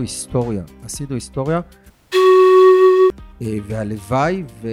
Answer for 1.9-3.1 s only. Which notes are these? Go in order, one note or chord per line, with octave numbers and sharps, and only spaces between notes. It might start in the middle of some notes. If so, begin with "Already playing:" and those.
F#4